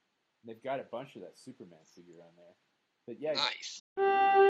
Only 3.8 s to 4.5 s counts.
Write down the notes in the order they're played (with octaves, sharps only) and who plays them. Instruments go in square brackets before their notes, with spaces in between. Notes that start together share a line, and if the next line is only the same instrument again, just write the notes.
[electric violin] G4